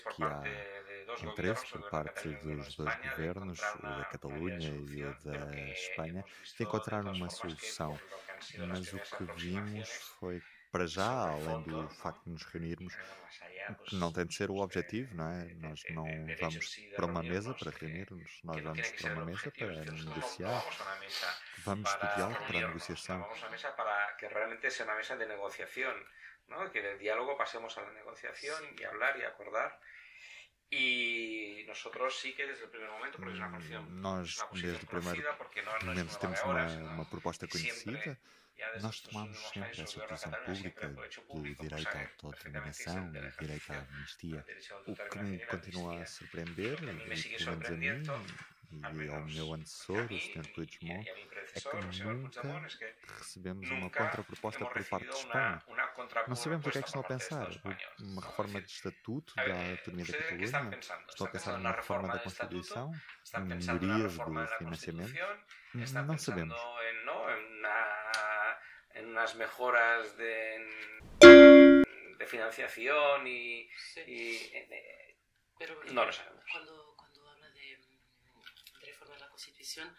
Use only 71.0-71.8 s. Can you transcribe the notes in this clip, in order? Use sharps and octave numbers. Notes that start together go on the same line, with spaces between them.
C#4 F4 D5